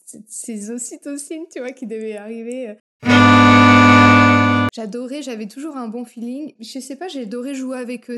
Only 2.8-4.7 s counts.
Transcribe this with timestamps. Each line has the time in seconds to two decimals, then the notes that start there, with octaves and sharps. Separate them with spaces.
3.05 G#2 B3 D4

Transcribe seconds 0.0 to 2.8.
ces, ocytocines, tu vois, qui devaient arriver.